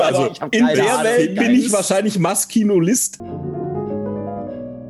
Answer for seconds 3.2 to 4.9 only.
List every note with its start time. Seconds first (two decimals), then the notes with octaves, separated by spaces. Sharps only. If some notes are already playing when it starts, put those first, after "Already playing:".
Already playing: F#1 F4
3.28 F2 D3
3.43 F#1 F#4
3.54 F4
3.59 F2 D3 F#4
3.75 G#1 G#4
3.90 G#2 C#5
4.06 G#1 B4
4.16 G#2 D5
4.27 F5
4.36 B1 D5
4.47 C#5
4.53 B2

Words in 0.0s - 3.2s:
also, In der Ahnung, Welt bin ich wahrscheinlich Maskinolist,